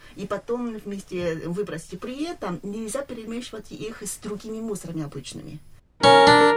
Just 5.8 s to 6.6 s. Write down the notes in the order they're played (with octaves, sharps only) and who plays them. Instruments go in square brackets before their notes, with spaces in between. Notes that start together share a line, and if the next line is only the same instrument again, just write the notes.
[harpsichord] C#4 [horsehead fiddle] A#4
[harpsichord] D4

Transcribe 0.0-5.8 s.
И потом вместе выбросить. При этом нельзя перемешивать их с другими мусорами обычными.